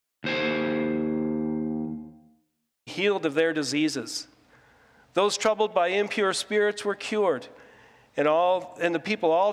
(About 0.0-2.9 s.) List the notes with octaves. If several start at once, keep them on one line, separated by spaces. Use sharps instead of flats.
D#2 C5 G#5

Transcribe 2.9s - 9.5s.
healed of their diseases. Those troubled by impure spirits were cured and, all, and the people all